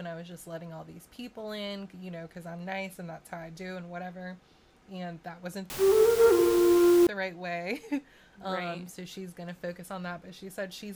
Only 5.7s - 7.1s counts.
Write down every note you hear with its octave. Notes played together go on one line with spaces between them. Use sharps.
G4
A4
A#4
A#4
F4